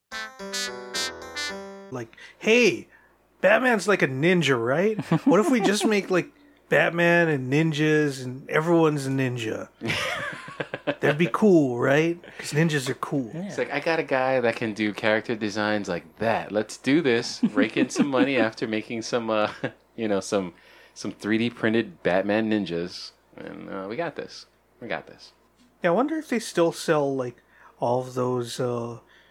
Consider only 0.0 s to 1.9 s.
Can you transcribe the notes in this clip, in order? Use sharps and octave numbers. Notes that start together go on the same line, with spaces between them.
A3 C4
G3
B3
B2
E2 C4
C4
D4
G3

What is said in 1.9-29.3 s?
Like, hey, Batman's like a ninja, right? what if we just make like Batman and ninjas and everyone's a ninja? That'd be cool, right? Because ninjas are cool. It's like I got a guy that can do character designs like that. Let's do this. Rake in some money after making some, uh, you know, some some 3D printed Batman ninjas, and uh, we got this. We got this. Yeah, I wonder if they still sell like all of those uh,